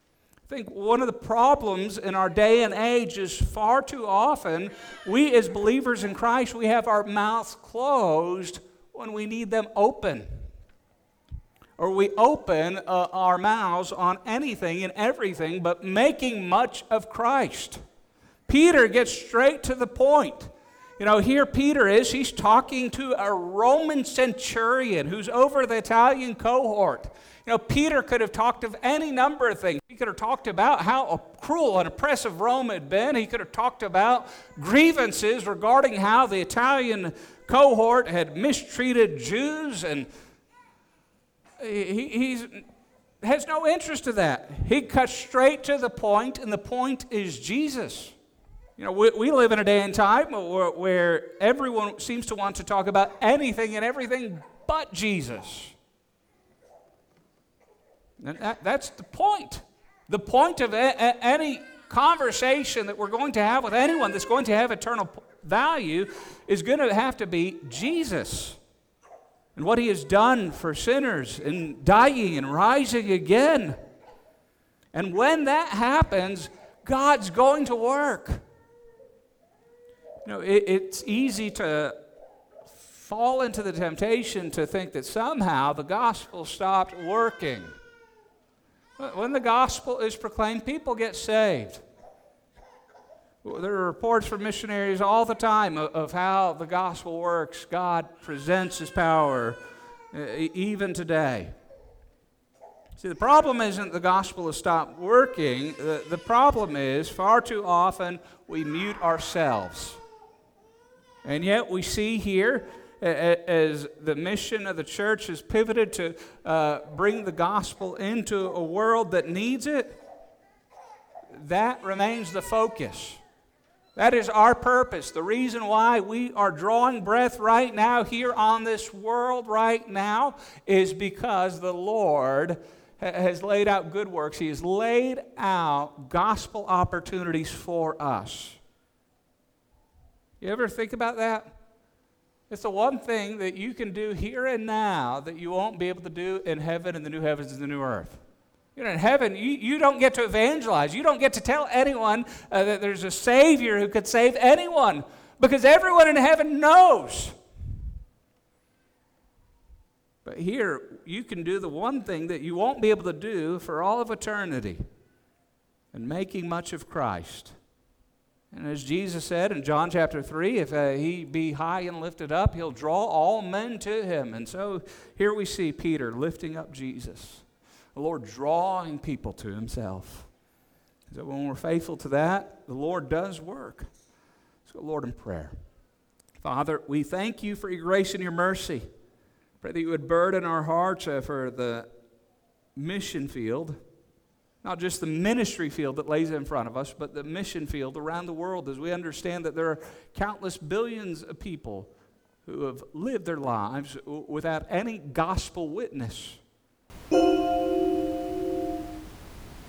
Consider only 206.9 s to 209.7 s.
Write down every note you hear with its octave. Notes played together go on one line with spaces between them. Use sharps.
D#4 E4 F#4 C5 F5